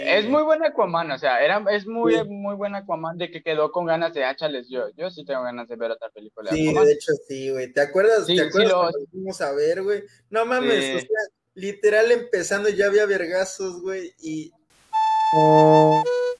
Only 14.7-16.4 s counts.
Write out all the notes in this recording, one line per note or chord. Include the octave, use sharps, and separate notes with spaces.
A5
D#3
B4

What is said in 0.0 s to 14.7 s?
Es muy buena Aquaman, o sea, era, es muy, muy buena Aquaman de que quedó con ganas de háchales. Yo, yo sí tengo ganas de ver otra película. Sí, de, hecho sí, güey. ¿Te acuerdas? ¿Te acuerdas fuimos a ver, güey? No mames, o sea, literal empezando ya había vergazos, güey, y